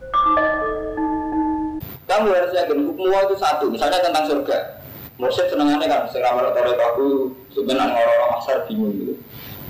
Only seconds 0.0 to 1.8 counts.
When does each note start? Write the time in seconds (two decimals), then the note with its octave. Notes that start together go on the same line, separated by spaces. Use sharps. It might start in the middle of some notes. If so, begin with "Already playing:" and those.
Already playing: C5
0.14 D6
0.26 D#4
0.37 D#5
0.61 A4
0.97 D#4
1.32 D#4